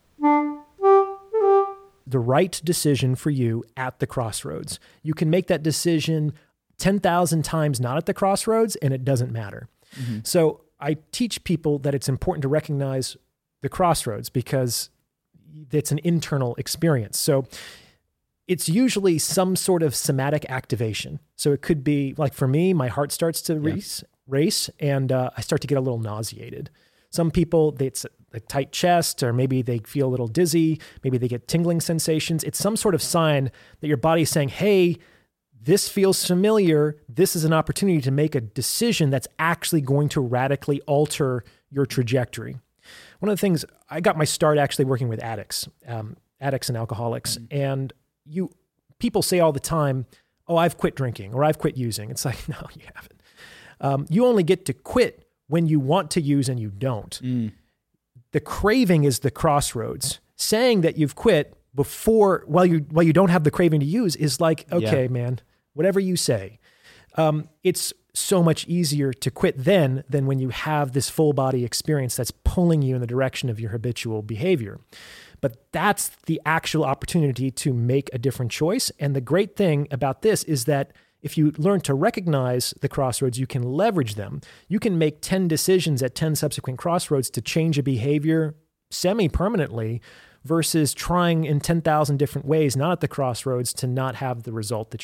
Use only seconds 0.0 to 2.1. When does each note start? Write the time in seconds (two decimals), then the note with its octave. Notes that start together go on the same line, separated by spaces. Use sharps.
0.21 D4
0.81 G4
1.33 A4
1.41 G4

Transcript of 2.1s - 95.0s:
the right decision for you at the crossroads. You can make that decision 10,000 times not at the crossroads, and it doesn't matter. Mm-hmm. So I teach people that it's important to recognize the crossroads because it's an internal experience. So it's usually some sort of somatic activation. So it could be like for me, my heart starts to race, race, and uh, I start to get a little nauseated. Some people, it's a tight chest, or maybe they feel a little dizzy. Maybe they get tingling sensations. It's some sort of sign that your body's saying, "Hey, this feels familiar. This is an opportunity to make a decision that's actually going to radically alter your trajectory." One of the things I got my start actually working with addicts, um, addicts and alcoholics, and you people say all the time, "Oh, I've quit drinking" or "I've quit using." It's like, no, you haven't. Um, you only get to quit when you want to use and you don't. The craving is the crossroads. Saying that you've quit before while you while you don't have the craving to use is like, okay, Yeah. man, whatever you say. Um, it's so much easier to quit then than when you have this full body experience that's pulling you in the direction of your habitual behavior. But that's the actual opportunity to make a different choice. And the great thing about this is that if you learn to recognize the crossroads, you can leverage them. You can make 10 decisions at 10 subsequent crossroads to change a behavior semi permanently versus trying in 10,000 different ways, not at the crossroads, to not have the result that